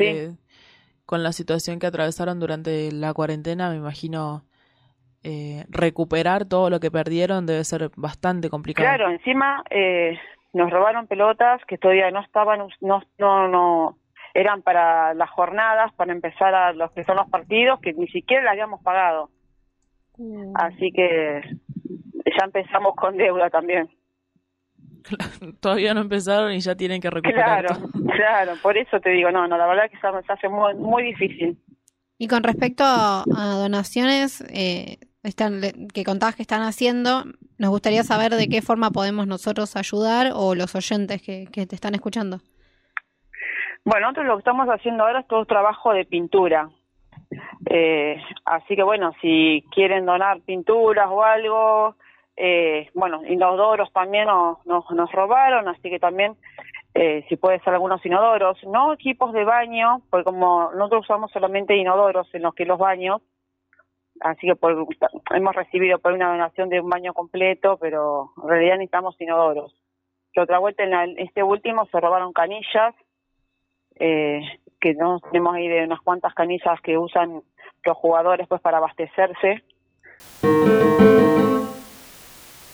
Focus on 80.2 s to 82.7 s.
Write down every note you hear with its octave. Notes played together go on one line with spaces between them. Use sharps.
D#3
A3 C4
D#3
A3 C4
D#3
A3 C4